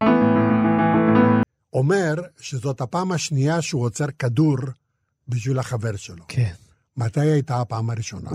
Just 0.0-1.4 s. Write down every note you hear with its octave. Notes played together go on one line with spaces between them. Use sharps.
A3
E3 B3
A2
A2
A2
E3
E3
E3 A3
A2
B3
A2